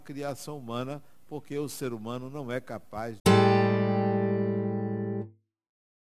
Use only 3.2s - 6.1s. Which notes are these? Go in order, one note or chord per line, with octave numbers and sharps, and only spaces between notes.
A2 G3 G#3 G4 A4 A5